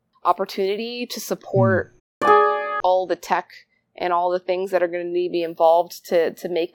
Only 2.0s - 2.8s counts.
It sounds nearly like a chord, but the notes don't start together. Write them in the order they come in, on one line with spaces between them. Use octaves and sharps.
D5 G#5 G#4